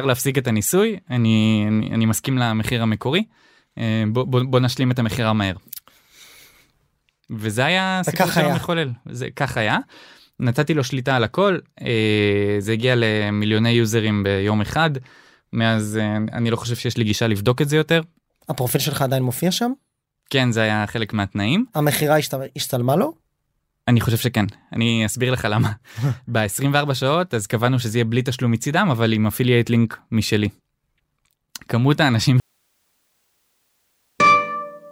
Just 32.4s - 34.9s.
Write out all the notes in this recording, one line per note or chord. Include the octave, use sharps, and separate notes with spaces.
D5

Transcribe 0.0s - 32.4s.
להפסיק את הניסוי אני אני, אני מסכים למחיר המקורי בוא, בוא, בוא נשלים את המכירה מהר. וזה היה הסיפור וכך של. המחולל זה כך היה. נתתי לו שליטה על הכל אה, זה הגיע למיליוני יוזרים ביום אחד מאז אה, אני לא חושב שיש לי גישה לבדוק את זה יותר הפרופיל שלך עדיין מופיע שם? כן זה היה חלק מהתנאים המכירה השת- השתלמה לו? אני חושב שכן אני אסביר לך למה ב-24 שעות אז קבענו שזה יהיה בלי תשלום מצידם אבל עם אפילייט לינק משלי. כמות האנשים